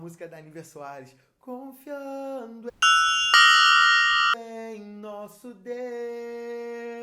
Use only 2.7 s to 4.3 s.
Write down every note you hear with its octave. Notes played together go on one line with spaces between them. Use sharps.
E6 F#6 F7
D6 D#6 F6 A#6 F#7